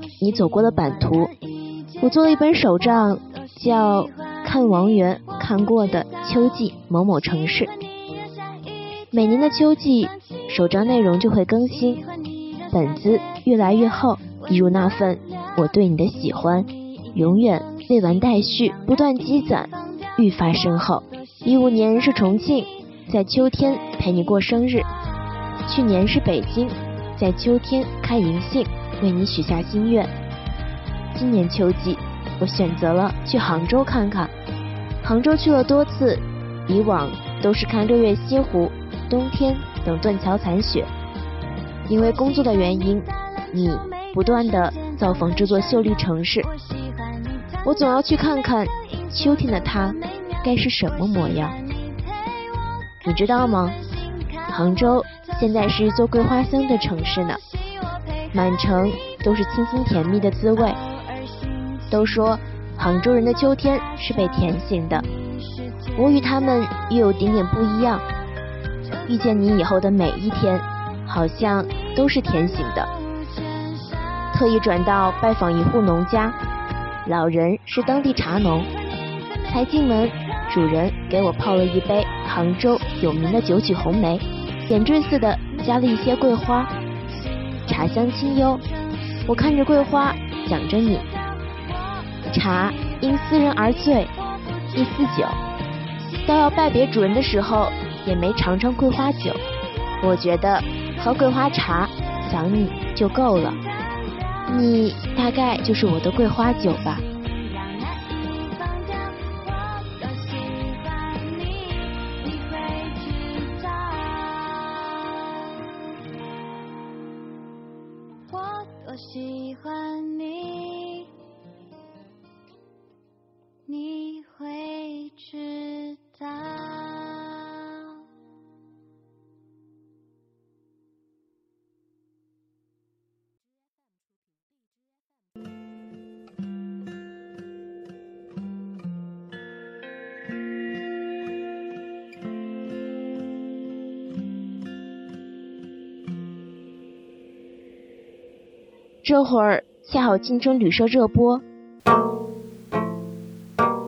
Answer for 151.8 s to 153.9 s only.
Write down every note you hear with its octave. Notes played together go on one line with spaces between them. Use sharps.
B2 F#3 A3 A#3
A2 F3 A3
B2 G3 A#3